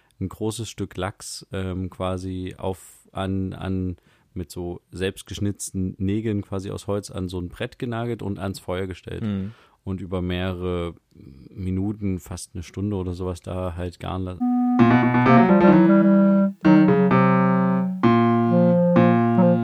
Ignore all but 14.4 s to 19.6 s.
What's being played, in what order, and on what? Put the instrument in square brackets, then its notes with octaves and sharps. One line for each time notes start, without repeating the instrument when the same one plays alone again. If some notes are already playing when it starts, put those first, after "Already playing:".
Already playing: [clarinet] B3
[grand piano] A#2
B2
B2
B2
[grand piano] C3 [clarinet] A#3
[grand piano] F#3
[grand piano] F3 [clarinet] G3
[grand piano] F3 [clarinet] G3
[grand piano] D#3
[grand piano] E3 [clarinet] F#3
[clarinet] G3
G3
[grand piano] D#3 [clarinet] F#3
[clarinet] G3
F#3
[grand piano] C#3
[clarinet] F#3
[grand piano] C3 [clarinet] F#3
[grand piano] A#2
[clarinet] F3
[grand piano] A#2
[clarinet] F#3
F3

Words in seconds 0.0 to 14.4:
ein großes Stück Lachs ähm, quasi auf an an mit so selbstgeschnitzten Nägeln quasi aus Holz an so ein Brett genagelt und ans Feuer gestellt Mhm. Und über mehrere Minuten, fast eine Stunde oder sowas da halt garen lassen.